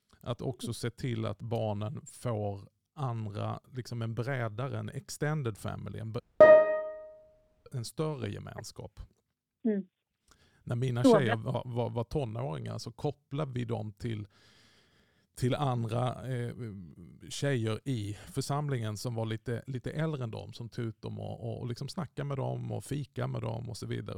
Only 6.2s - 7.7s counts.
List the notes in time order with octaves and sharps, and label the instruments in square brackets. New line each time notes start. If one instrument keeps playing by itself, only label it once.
[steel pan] D#5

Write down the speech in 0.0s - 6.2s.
Att också se till att barnen får andra, liksom en bredare, en extended family, en,